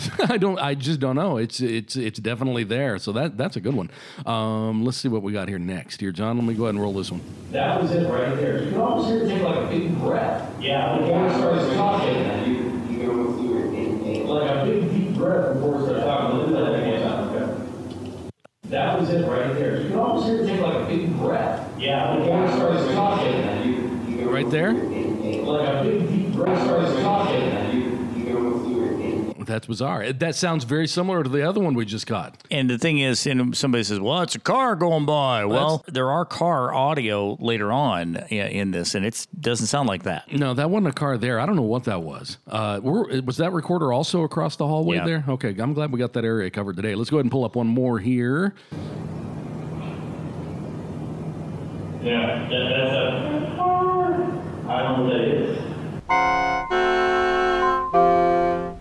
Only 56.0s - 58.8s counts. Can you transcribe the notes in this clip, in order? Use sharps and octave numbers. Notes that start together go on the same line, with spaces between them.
C#3 F3 F#5 A#5 C6 C7
A3 C4 F#4
C6
F2 F3 G4 F5 D6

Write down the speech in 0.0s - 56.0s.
I don't. I just don't know. It's it's it's definitely there. So that that's a good one. Um, let's see what we got here next. Here, John. Let me go ahead and roll this one. That was it right there. You can almost hear it take like a big breath. Yeah. Before it starts talking. You, you go through it in, in. Like a big deep breath before it starts talking. Let's do that one more time. Okay. That was it right there. You can almost hear it take like a big breath. Yeah. Before it starts talking. You, you go Right there? through it in, in. Like a big deep breath starts talking. You, you go through it in, in. That's bizarre. That sounds very similar to the other one we just got. And the thing is, and somebody says, "Well, it's a car going by." Well, there are car audio later on in this, and it doesn't sound like that. No, that wasn't a car there. I don't know what that was. Uh, were, was that recorder also across the hallway Yeah. there? Okay, I'm glad we got that area covered today. Let's go ahead and pull up one more here. Yeah. That, that's a. I don't know what